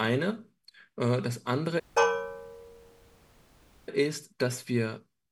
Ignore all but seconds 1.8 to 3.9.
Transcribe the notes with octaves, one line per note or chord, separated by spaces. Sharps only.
A#4 C#5 G#5 B5 C6 D6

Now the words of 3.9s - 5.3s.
ist, dass wir